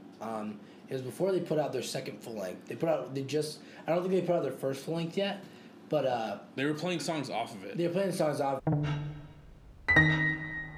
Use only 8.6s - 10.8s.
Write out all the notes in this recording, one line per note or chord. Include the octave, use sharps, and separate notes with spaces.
D#3
D3
B6
D#3 A#6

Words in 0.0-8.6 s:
Um, it was before they put out their second full length. They put out they just I don't think they put out their first full length yet, but uh, They were playing songs off of it, they were playing songs off.